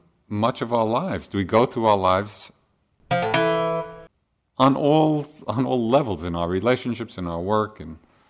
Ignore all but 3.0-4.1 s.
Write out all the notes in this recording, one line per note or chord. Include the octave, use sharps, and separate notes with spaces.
F3
A2
E3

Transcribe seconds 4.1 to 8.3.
on all, on all levels in our relationships, in our work, in